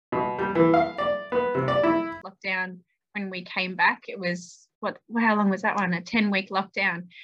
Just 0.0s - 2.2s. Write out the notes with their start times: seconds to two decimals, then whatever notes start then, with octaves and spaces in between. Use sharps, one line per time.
0.12 B2
0.38 G3
0.55 E3
0.74 F5
0.98 D5
1.32 B3
1.55 C3
1.68 D5
1.83 E4